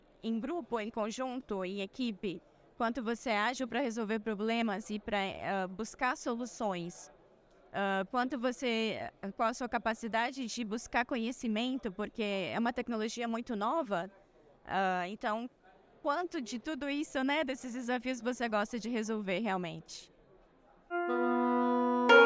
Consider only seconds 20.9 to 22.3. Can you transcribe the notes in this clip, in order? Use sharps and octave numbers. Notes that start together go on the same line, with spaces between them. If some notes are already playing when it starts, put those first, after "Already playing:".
Already playing: F4
B3
C#4 A#4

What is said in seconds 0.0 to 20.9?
em grupo, em conjunto, em equipe. Quanto você é ágil para resolver problemas e para uh, buscar soluções. Uh, quanto você, qual a sua capacidade de buscar conhecimento, porque é uma tecnologia muito nova. Uh, então, quanto de tudo isso, né, desses desafios você gosta de resolver realmente?